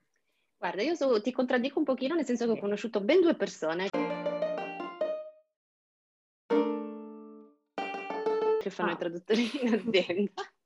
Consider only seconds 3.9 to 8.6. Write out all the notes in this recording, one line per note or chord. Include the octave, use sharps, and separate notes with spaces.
F3 A#3 D4 C5
D5
D5
D#5
G4
F4
D#5
A3 D4 A#4
G4
G4
A4
A4
A4